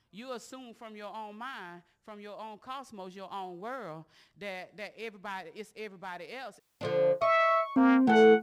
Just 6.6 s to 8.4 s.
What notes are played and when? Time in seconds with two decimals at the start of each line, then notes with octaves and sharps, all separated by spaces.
6.81 D3 F3 D4
7.22 D#5 E5 C#6
7.76 A#3 C4
8.07 E3 A3 A4 F#5